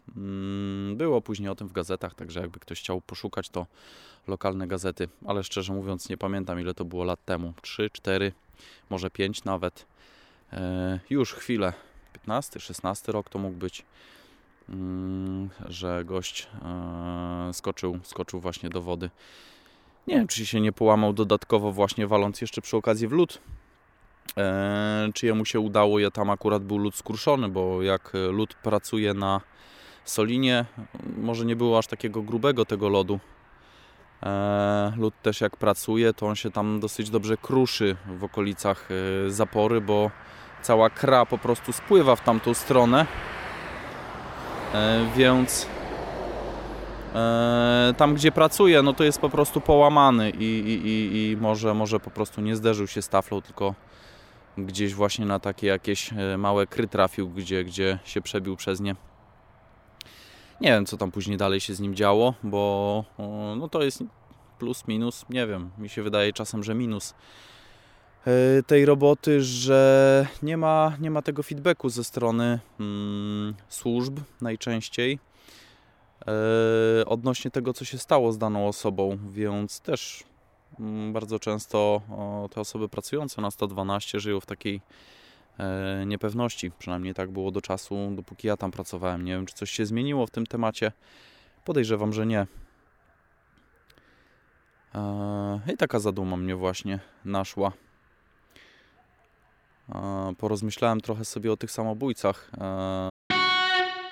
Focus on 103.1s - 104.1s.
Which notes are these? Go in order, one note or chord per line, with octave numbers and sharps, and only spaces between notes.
F#4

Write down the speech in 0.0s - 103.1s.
Mm, było później o tym w gazetach, także jakby ktoś chciał poszukać, to lokalne gazety, ale szczerze mówiąc nie pamiętam ile to było lat temu. 3, 4, może 5 nawet. E, już chwilę, 15, 16 rok to mógł być, że gość e, skoczył, skoczył właśnie do wody. Nie wiem, czy się nie połamał dodatkowo właśnie waląc jeszcze przy okazji w lód. E, czy jemu się udało, ja tam akurat był lód skruszony, bo jak lód pracuje na solinie, może nie było aż takiego grubego tego lodu, E, lód też jak pracuje, to on się tam dosyć dobrze kruszy w okolicach e, zapory, bo cała kra po prostu spływa w tamtą stronę. E, więc tam gdzie pracuje, no to jest po prostu połamany i, i, i, może, może po prostu nie zderzył się z taflą, tylko gdzieś właśnie na takie jakieś małe kry trafił, gdzie, gdzie się przebił przez nie. Nie wiem, co tam później dalej się z nim działo, bo no to jest plus, minus, nie wiem, mi się wydaje czasem, że minus e, tej roboty, że nie ma, nie ma tego feedbacku ze strony mm, służb najczęściej e, odnośnie tego, co się stało z daną osobą, więc też mm, bardzo często o, te osoby pracujące na 112 żyją w takiej E, niepewności. Przynajmniej tak było do czasu, dopóki ja tam pracowałem. Nie wiem, czy coś się zmieniło w tym temacie. Podejrzewam, że nie. E, I taka zaduma mnie właśnie naszła. E, porozmyślałem trochę sobie o tych samobójcach.